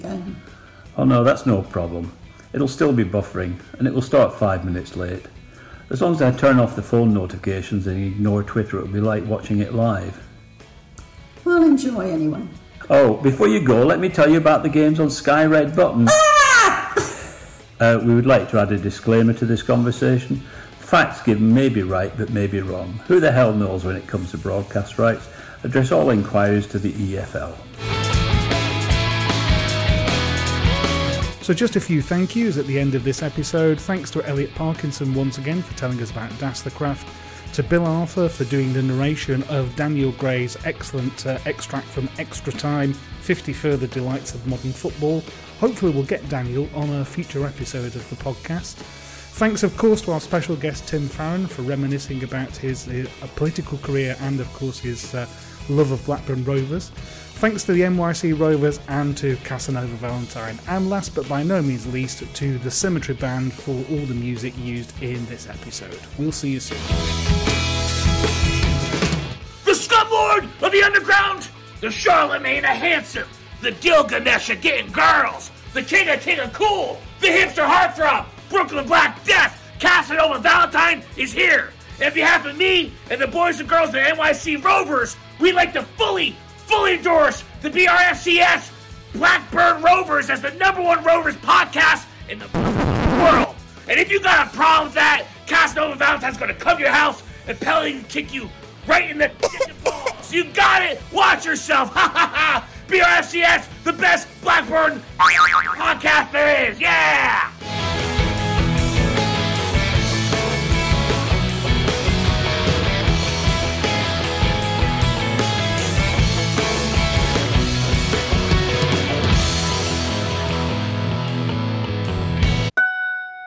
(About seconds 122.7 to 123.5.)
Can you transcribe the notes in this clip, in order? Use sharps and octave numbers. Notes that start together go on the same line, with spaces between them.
F#5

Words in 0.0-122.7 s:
game. Oh no, that's no problem. It'll still be buffering and it will start five minutes late. As long as I turn off the phone notifications and ignore Twitter, it'll be like watching it live. Well, enjoy anyway. Oh, before you go, let me tell you about the games on Sky Red Button. Uh, we would like to add a disclaimer to this conversation. Facts given may be right, but may be wrong. Who the hell knows when it comes to broadcast rights? Address all inquiries to the EFL. So, just a few thank yous at the end of this episode. Thanks to Elliot Parkinson once again for telling us about Dassler Craft, to Bill Arthur for doing the narration of Daniel Gray's excellent uh, extract from Extra Time 50 Further Delights of Modern Football. Hopefully, we'll get Daniel on a future episode of the podcast. Thanks, of course, to our special guest Tim Farron for reminiscing about his, uh political career and, of course, his uh, love of Blackburn Rovers. Thanks to the NYC Rovers and to Casanova Valentine. And last but by no means least, to the Symmetry Band for all the music used in this episode. We'll see you soon. The Scumlord of the Underground! The Charlemagne of Handsome! The Gilgamesh getting girls! The King of King of Cool! The Hipster Heartthrob! Brooklyn Black Death! Casanova Valentine is here! On behalf of me and the boys and girls of the NYC Rovers, we'd like to fully, fully endorse the BRFCS Blackburn Rovers as the number one Rovers podcast in the world. And if you got a problem with that, Casanova Valentine's gonna come to your house and pellet and kick you right in the balls. You got it. Watch yourself. Ha ha ha. BRFCS, the best Blackburn podcast there is. Yeah.